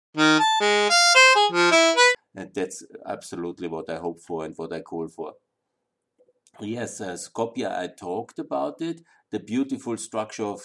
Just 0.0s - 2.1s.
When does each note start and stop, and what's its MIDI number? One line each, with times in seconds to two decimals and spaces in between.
0.17 0.38 51
0.39 0.58 81
0.60 0.88 56
0.90 1.12 77
1.15 1.32 72
1.35 1.46 68
1.52 1.71 53
1.72 1.91 64
1.96 2.09 71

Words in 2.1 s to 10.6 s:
And that's absolutely what I hope for and what I call for. Yes, uh, Skopje, I talked about it. The beautiful structure of